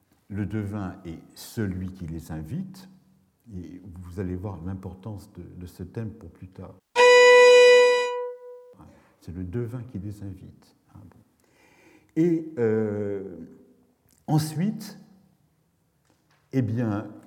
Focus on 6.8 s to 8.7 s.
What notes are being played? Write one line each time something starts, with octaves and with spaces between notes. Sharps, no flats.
B4 B5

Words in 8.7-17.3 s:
Hein. C'est le devin qui les invite. Hein, et euh, ensuite, eh bien,